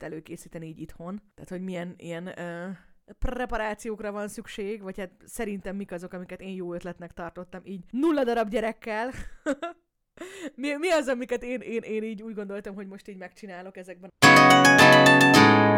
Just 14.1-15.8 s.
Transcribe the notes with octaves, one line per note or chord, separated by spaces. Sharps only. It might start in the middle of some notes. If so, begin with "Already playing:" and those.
C#3 F#3 B3 D#4 C#5
D#5
F#5
G#5
C#3 F#3 B3 D#4 A5
B5
A5
A5
A2 G#3 D#4 D#5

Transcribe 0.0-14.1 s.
előkészíteni így itthon. Tehát, hogy milyen ilyen uh, preparációkra van szükség, vagy hát szerintem mik azok, amiket én jó ötletnek tartottam így nulla darab gyerekkel. mi, mi az, amiket én, én, én így úgy gondoltam, hogy most így megcsinálok ezekben